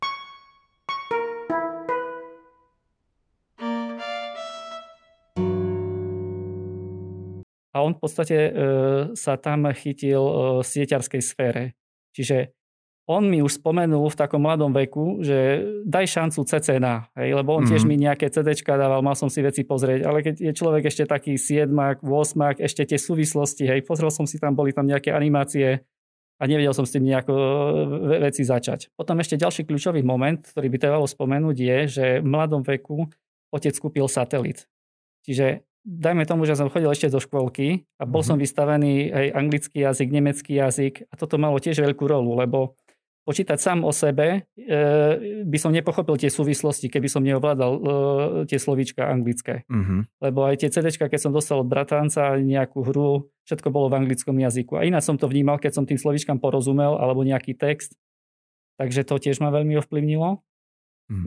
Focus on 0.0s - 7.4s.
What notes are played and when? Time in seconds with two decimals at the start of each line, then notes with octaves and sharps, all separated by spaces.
0.02 C#6
0.89 C#6
1.11 A#4
1.50 E4
1.89 B4
3.58 A#3 D5
3.98 D5 F5
4.35 E5
5.36 G2 E3 F#3